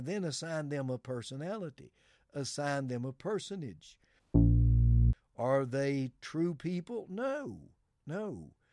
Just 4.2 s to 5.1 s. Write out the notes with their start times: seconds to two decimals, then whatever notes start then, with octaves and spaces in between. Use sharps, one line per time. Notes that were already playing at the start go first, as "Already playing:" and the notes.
4.34 A#1